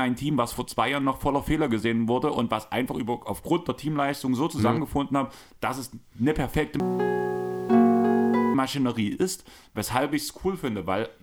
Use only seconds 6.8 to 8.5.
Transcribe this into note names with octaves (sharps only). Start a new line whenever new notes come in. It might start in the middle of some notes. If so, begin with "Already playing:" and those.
Already playing: B2 F#3
G#4
A#2 A#3 F#4
G#4
B4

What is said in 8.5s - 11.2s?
Maschinerie ist, weshalb ich es cool finde, weil